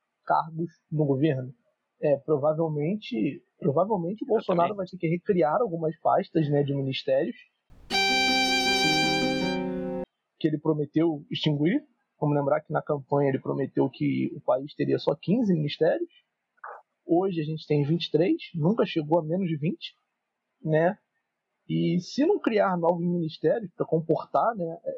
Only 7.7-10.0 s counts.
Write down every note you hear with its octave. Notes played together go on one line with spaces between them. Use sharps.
G3 G5
C4
C4
F#4
G3
D#3
G3
C4
F#3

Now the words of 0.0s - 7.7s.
cargos no governo. É, provavelmente, provavelmente o Bolsonaro vai ter que recriar algumas pastas né, de ministérios